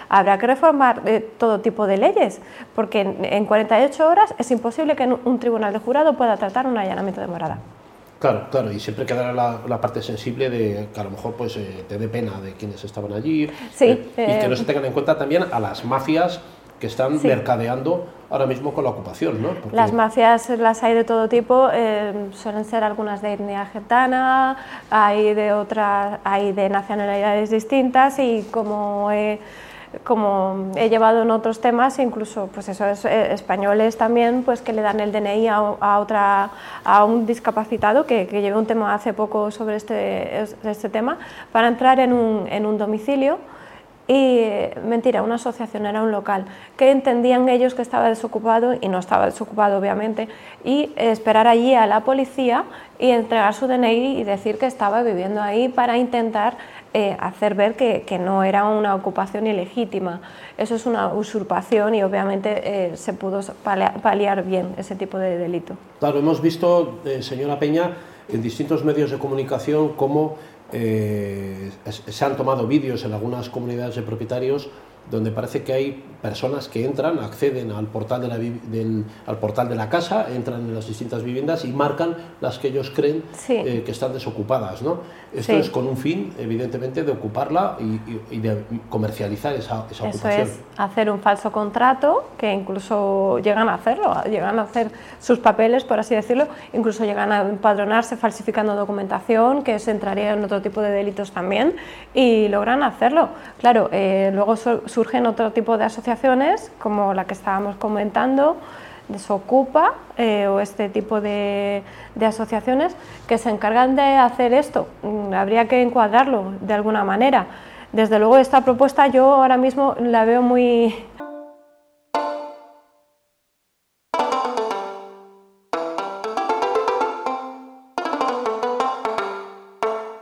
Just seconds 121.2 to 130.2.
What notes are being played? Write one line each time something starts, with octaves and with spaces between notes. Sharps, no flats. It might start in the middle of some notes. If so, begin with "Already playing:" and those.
Already playing: D4 F4
D4 F4
E4
B3 D4
C4
B3
A3
G3
E3
G3
A3
E4 G4
F4 A4
G4 B4
A4 C5
G4 B4
F4 A4
C4
F4
E4
D4
C4
B3
A3
B3
C4
A3
G3
A3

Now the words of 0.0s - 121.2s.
habrá que reformar eh, todo tipo de leyes, porque en, en 48 horas es imposible que un tribunal de jurado pueda tratar un allanamiento de morada. Claro, claro, y siempre quedará la, parte sensible de que a lo mejor pues eh, te dé pena de quienes estaban allí sí, eh, y que no se tengan en cuenta también a las mafias que están mercadeando ahora mismo con la ocupación, ¿no? Las mafias las hay de todo tipo, eh, suelen ser algunas de etnia gitana, hay de otras, hay de nacionalidades distintas y como como he llevado en otros temas, incluso pues eso, eh, españoles también, pues que le dan el DNI a, otra, a un discapacitado, que, que llevé un tema hace poco sobre este, este tema, para entrar en un, en un domicilio. Y mentira, una asociación, era un local, que entendían ellos que estaba desocupado y no estaba desocupado obviamente, y esperar allí a la policía y entregar su DNI y decir que estaba viviendo ahí para intentar eh, hacer ver que, que, no era una ocupación ilegítima. Eso es una usurpación y obviamente eh, se pudo paliar bien ese tipo de delito. Claro, hemos visto, eh, señora Peña, en distintos medios de comunicación cómo se han tomado vídeos en algunas comunidades de propietarios donde parece que hay personas que entran, acceden al portal de la, del, al portal de la casa, entran en las distintas viviendas y marcan las que ellos creen eh, que están desocupadas. ¿no? Esto es con un fin, evidentemente, de ocuparla y, de comercializar esa, esa Eso es hacer un falso contrato, que incluso llegan a hacerlo, llegan a hacer sus papeles, por así decirlo, incluso llegan a empadronarse falsificando documentación, que se entraría en otro tipo de delitos también, y logran hacerlo. Claro, eh, luego surgen otro tipo de asociaciones, como la que estábamos comentando, Desocupa eh, o este tipo de, asociaciones que se encargan de hacer esto. Mm, habría que encuadrarlo de alguna manera. Desde luego esta propuesta yo ahora mismo la veo muy,